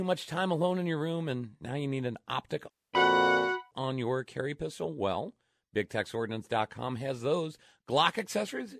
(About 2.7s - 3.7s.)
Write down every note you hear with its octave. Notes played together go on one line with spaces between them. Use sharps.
F2 A#2 F#4 F#5 B5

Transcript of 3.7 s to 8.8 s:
on your carry pistol? Well, BigTexOrdnance.com has those. Glock accessories?